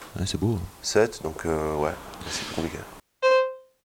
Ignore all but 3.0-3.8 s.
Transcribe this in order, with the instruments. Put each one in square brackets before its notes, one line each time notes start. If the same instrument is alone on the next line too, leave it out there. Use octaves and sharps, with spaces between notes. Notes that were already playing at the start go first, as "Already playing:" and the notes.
[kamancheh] C5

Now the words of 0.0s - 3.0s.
Ouais, C'est beau. 7, donc euh, ouais, c'est compliqué.